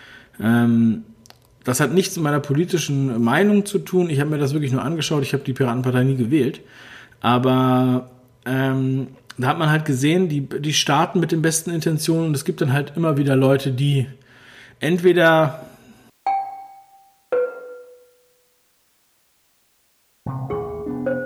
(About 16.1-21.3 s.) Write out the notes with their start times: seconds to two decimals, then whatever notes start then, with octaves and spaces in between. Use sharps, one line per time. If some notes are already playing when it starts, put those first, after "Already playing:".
16.26 G5
17.32 B4
20.26 D#1 C3
20.50 A1 D#2 G#4 C#6
20.86 F1 B3 D4
21.06 C5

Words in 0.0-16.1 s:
Ähm, das hat nichts mit meiner politischen Meinung zu tun. Ich habe mir das wirklich nur angeschaut. Ich habe die Piratenpartei nie gewählt. Aber ähm, da hat man halt gesehen, die, die starten mit den besten Intentionen und es gibt dann halt immer wieder Leute, die entweder